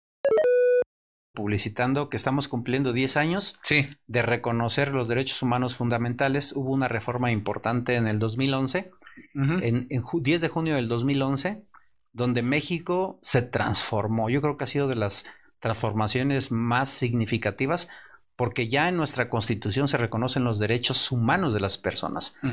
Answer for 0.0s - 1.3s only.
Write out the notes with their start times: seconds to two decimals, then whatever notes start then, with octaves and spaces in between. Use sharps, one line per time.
0.25 C#5
0.31 A4
0.38 D#5
0.44 B4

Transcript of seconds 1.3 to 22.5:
publicitando que estamos cumpliendo 10 años de reconocer los derechos humanos fundamentales. Hubo una reforma importante en el 2011, en, en 10 de junio del 2011, donde México se transformó. Yo creo que ha sido de las transformaciones más significativas porque ya en nuestra constitución se reconocen los derechos humanos de las personas.